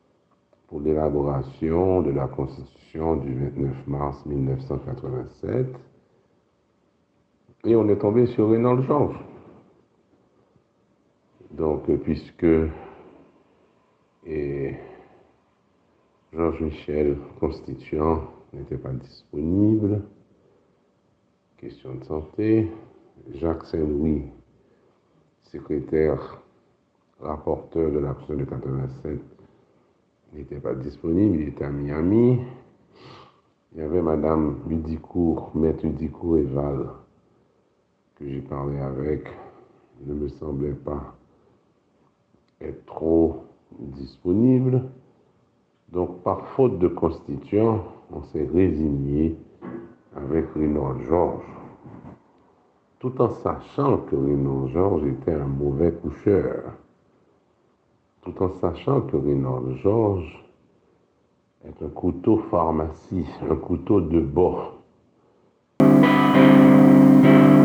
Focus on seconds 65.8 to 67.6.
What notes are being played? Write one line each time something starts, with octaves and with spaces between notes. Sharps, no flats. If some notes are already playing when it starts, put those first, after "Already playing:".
Already playing: D3 G3 C4 E4
B4
D3 G3 C4 E4
D3 G3 C4 E4